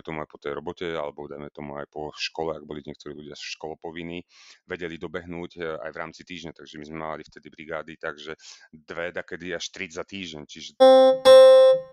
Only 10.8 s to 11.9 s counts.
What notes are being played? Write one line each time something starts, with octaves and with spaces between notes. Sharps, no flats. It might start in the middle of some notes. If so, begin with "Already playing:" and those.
Already playing: C4
C4